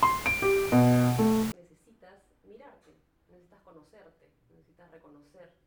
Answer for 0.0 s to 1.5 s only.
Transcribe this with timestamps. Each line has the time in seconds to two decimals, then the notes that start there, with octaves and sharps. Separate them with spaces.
0.03 C6
0.26 D7
0.42 G4
0.72 B2
1.19 A3